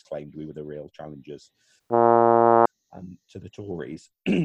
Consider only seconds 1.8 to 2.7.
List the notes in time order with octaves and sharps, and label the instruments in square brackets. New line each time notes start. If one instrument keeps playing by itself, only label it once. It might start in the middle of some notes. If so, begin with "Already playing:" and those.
[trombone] A#2